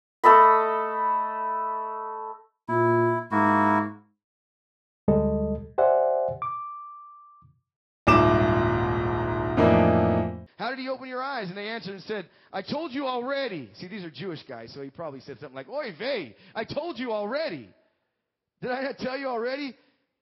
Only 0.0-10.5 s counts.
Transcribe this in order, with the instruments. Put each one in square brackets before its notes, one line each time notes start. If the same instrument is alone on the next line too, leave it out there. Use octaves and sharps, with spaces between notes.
[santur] A3 A4 D#5 B5
[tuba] A#2 [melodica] E4
[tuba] G#2 [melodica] A#3 E4 F#4
[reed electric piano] D2 G3 G#3 A4 D#5
G4 C5 D5 E5 F#5 G#5
D6
[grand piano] D#1 C2 G#2 D6 E7
F2 A2 E3 A#3 D4 D#4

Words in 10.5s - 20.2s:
How did he open your eyes? And they answered and said, I told you already. See, these are Jewish guys, so he probably said something like, Oy vey, I told you already. Did I not tell you already?